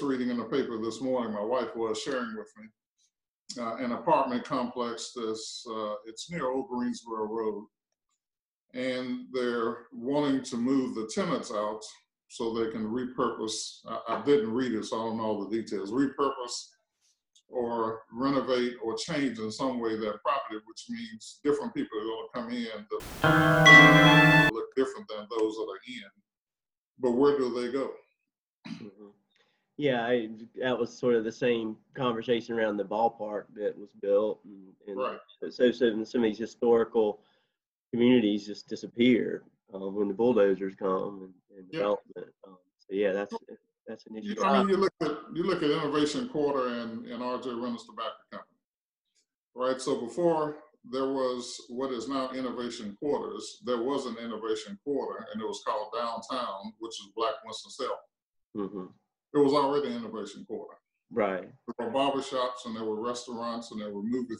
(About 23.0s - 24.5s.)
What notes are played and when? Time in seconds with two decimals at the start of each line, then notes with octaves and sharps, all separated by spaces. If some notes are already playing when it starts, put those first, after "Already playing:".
23.24 D#3 E3
23.66 D3 C4 C#6 B6
24.06 A5